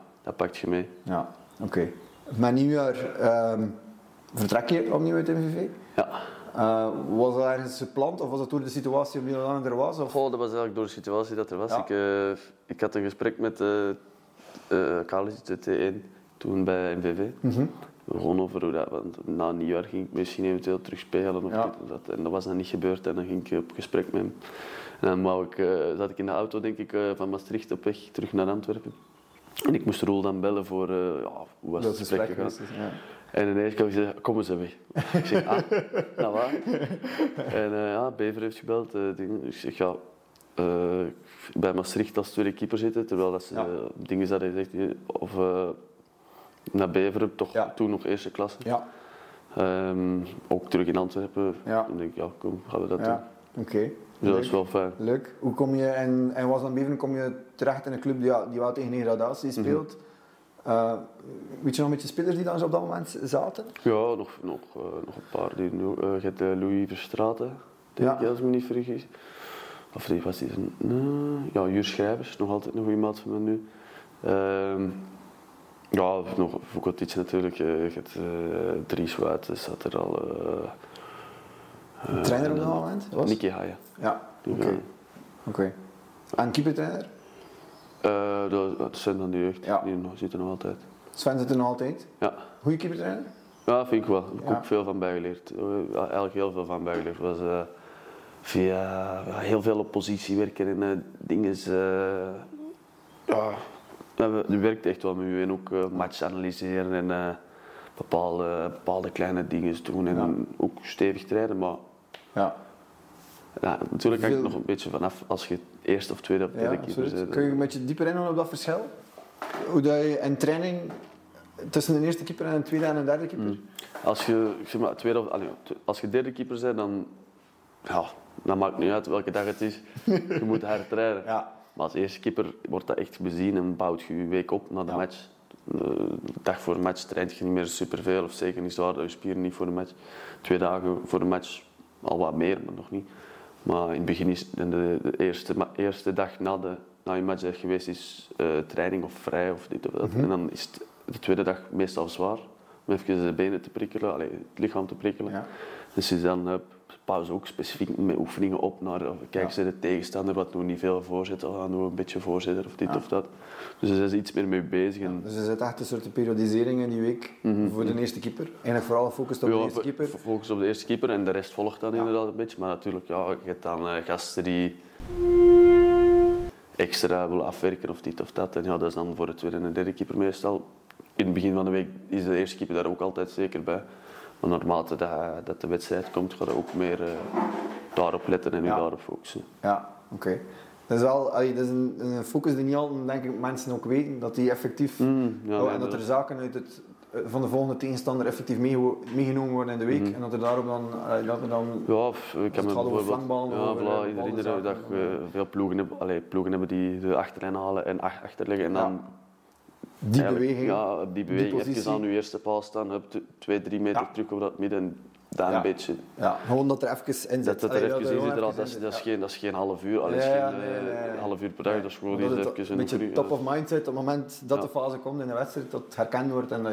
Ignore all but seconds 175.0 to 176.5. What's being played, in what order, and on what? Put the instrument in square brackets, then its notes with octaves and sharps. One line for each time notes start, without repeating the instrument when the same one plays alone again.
[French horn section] F4